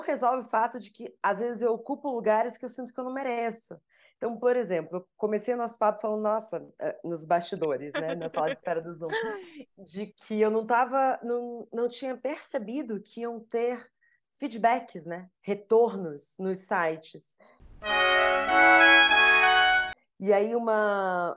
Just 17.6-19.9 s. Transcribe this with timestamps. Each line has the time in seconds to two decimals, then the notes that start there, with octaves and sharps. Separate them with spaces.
17.85 G#3 C#4 F#4 D#5
18.16 E5
18.47 A3 C#4 E4 F#5
18.79 G#5
19.10 A3 D#4 F#4 G#5
19.42 F#5